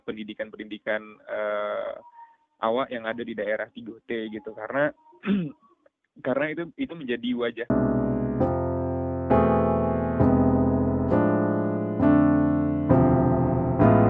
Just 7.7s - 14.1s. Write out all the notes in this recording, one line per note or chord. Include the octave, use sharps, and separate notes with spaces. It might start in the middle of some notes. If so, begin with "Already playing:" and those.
Already playing: C2 B2 G#3 D4
F2 C3 F3
E2 B2 A3 C4 G#4
F1 F2 C3 G#3 B3
A2 F3 G#3 D4
F2 D3 A3 D4
E1 D2 C3 F3
A1 A2 G#3 B3 F4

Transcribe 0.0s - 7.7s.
pendidikan-pendidikan eh, awak yang ada di daerah 3T gitu karena karena itu itu menjadi wajah